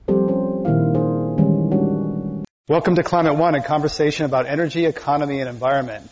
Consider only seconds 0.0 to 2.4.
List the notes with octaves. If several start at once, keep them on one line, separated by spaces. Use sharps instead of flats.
F3 G3 C4 G4 A4 C5
C#4 C5
A#2 D#3 A#3 E4 F5
D4 G#4 C5
D#3 E3 G3 G#3 C#4
G3 G#3 C#4 D4 F#4 C#5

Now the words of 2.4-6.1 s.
Welcome to Climate One, a conversation about energy, economy, and environment.